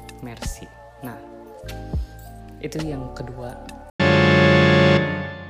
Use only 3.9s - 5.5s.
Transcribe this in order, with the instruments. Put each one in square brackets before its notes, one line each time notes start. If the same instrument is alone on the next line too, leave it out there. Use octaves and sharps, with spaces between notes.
[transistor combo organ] F#2 D3 F3 G#3 C#5 A5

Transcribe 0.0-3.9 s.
Mercy. Nah itu yang kedua.